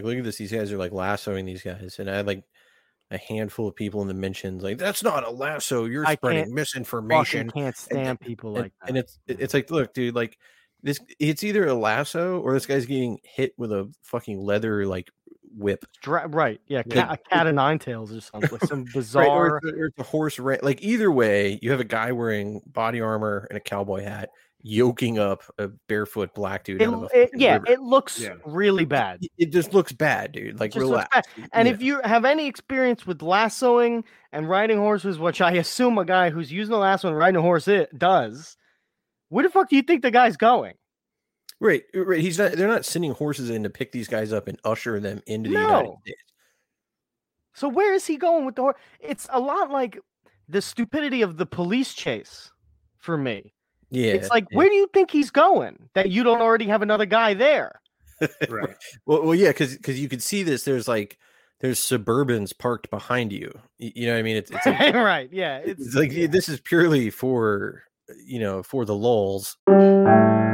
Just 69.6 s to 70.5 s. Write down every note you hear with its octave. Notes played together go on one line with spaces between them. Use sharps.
G3
A2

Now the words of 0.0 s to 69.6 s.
look at this, these guys are like lassoing these guys, and I had like a handful of people in the mentions like, that's not a lasso, you're I spreading misinformation. Can't stand people and, like that. and it's it's like, look, dude, like this, it's either a lasso or this guy's getting hit with a fucking leather like whip, right? Yeah, Yeah. cat, a cat of nine tails or something. Like some right? bizarre. Or, it's a, or it's a horse ra- Like either way, you have a guy wearing body armor and a cowboy hat, yoking up a barefoot black dude. It, out of a it- yeah, river. it looks Yeah. really bad. It- it just looks bad, dude. Like relax. And Yeah. if you have any experience with lassoing and riding horses, which I assume a guy who's using a lasso and riding a horse it does, where the fuck do you think the guy's going? Right, right. He's not. They're not sending horses in to pick these guys up and usher them into the No. United States. So where is he going with the horse? It's a lot like the stupidity of the police chase for me. Yeah, it's like, yeah. where do you think he's going that you don't already have another guy there? Right. Well, well, yeah, because because you could see this. There's like there's Suburbans parked behind you. You know what I mean? It's it's like, right. Yeah. it's It's, like yeah. this is purely for you know for the lulls.